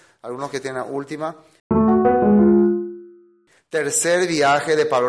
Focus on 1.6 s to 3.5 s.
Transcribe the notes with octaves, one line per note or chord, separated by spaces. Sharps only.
A3
F#4
B3
G#3
F4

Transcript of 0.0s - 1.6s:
algunos que tienen la última,